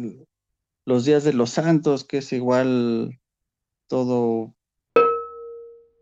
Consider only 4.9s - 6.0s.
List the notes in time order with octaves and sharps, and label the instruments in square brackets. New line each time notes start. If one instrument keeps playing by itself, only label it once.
[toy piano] A#4